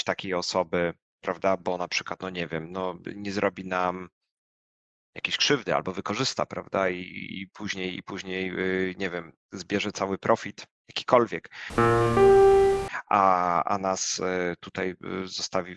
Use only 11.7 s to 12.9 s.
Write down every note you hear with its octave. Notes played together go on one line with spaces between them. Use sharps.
A#2
G4